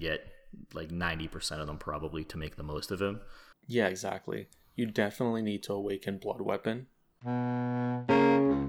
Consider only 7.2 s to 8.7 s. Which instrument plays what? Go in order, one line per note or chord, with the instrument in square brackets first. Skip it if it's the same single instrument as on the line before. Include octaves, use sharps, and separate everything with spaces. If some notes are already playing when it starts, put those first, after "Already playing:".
[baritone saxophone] B2
[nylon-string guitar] C#3 [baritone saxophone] A#3
[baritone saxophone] C#2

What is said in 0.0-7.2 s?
get like ninety percent of them probably to make the most of him. Yeah, exactly you definitely need to awaken Blood Weapon.